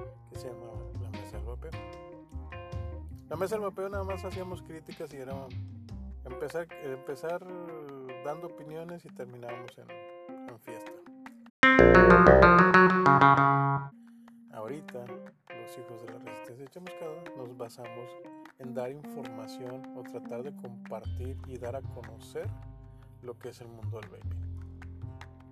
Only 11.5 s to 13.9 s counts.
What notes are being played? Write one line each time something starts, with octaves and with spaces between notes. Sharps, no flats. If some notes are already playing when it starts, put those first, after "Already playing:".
C4
A#1
F#3
F3
C2
F3
F#3
F#3
F#3
C#3
C#3
C#3